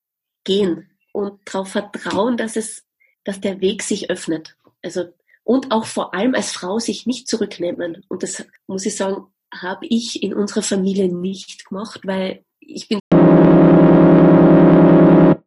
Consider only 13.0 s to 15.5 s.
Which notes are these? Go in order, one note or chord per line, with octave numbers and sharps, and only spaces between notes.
E3 F3 G3 C#4 D#4